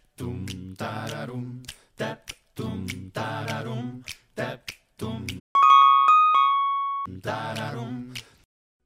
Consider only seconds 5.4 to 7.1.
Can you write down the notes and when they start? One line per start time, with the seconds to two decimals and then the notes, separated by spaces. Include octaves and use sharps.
5.55 C#6
5.63 D#6
5.70 C#6
5.82 D#6
6.08 D#6
6.35 C#6